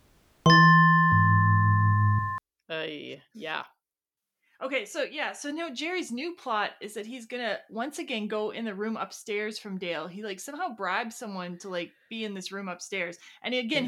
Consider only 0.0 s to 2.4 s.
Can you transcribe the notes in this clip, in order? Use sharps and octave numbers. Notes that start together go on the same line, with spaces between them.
E3 C6 A6
G#2